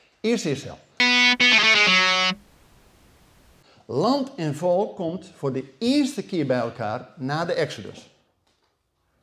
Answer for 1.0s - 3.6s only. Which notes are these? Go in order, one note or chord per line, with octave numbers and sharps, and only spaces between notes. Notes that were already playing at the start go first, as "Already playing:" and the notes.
Already playing: B3
B3
A3
G#3
A3
G#3
F#3